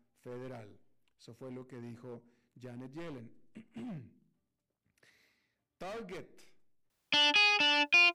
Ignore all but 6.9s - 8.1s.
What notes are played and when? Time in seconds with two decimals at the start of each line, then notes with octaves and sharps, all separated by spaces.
7.14 D4
7.36 G#4
7.60 D4
7.94 F4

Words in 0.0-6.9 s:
Federal. Eso fue lo que dijo Janet Yellen. Target,